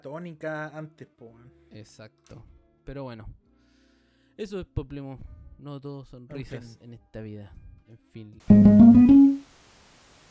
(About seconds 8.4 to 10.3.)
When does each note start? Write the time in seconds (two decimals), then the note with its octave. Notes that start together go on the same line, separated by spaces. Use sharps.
8.50 G#2 G#3
8.65 G#3
8.79 A#3
8.95 B3
9.09 C#4